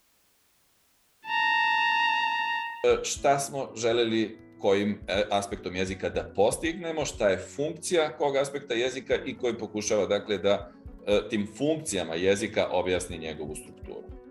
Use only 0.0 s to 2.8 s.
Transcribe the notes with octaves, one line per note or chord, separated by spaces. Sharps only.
A5 A#5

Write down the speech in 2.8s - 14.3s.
šta smo želeli kojim e, aspektom jezika da postignemo, šta je funkcija kog aspekta jezika i koji pokušava dakle da e, tim funkcijama jezika objasni njegovu strukturu.